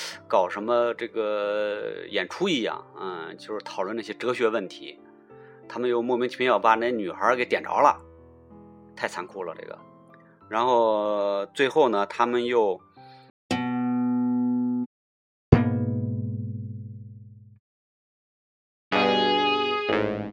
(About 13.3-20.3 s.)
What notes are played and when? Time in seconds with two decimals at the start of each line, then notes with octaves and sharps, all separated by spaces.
13.51 B2
15.52 G#2 B2 A#3 B3
18.92 G2 B2 G#4
19.89 A1 G#2